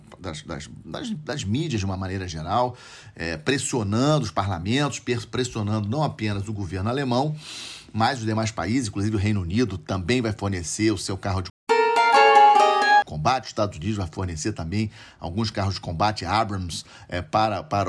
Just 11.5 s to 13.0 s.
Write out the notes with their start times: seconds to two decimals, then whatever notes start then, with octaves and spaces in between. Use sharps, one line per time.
11.69 A4 A#4
11.96 A#4 F5
12.12 A4 C#5 G#5
12.35 G#4
12.55 G4 D#5
12.82 G#5